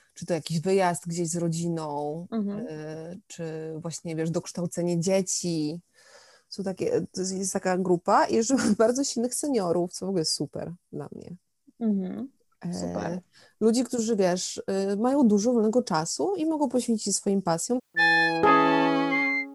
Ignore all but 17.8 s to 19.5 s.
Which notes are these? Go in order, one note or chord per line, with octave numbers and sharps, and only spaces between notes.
E3 G#5 A6
C#4 G#4 A5
C7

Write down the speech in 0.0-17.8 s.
Czy to jakiś wyjazd gdzieś z rodziną, mhm. czy właśnie, wiesz, dokształcenie dzieci. Są takie, to jest taka grupa i jeszcze bardzo silnych seniorów, co w ogóle jest super dla mnie. Mhm. Super. E, ludzi, którzy wiesz, y, mają dużo wolnego czasu i mogą poświęcić swoim pasjom.